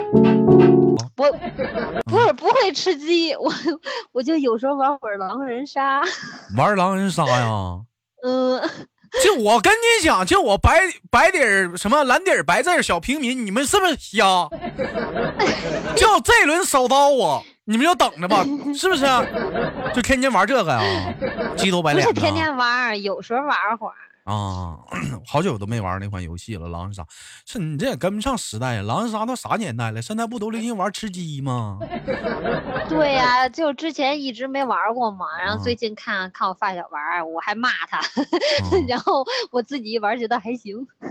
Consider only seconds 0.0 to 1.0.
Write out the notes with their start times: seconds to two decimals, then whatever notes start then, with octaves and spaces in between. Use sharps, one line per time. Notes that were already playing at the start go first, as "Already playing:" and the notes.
Already playing: G#4
0.12 C#3 F#3 A3
0.47 C#3 F3 A3 F#4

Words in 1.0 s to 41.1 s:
我不是不会吃鸡，我我就有时候玩会儿狼人杀。玩狼人杀呀？嗯，就我跟你讲，就我白白底儿什么蓝底儿白字儿小平民，你们是不是瞎？就这轮手刀我，你们就等着吧， 是不是？就天天玩这个呀？鸡头白脸的。不是天天玩，有时候玩会儿。啊，好久都没玩那款游戏了。狼人杀，是你这也跟不上时代呀。狼人杀都啥年代了？现在不都流行玩吃鸡吗？对呀、就之前一直没玩过嘛，然啊后最近看看我发小玩，我还骂他，嗯然后我自己一玩觉得还行。